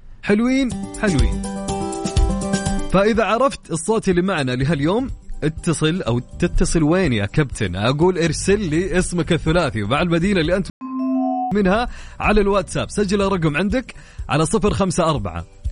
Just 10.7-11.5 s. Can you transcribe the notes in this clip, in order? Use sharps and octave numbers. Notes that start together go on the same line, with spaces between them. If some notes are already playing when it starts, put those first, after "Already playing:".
C4
E5
F#5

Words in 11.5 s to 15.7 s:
منها على الواتساب. سجل الرقم عندك على 054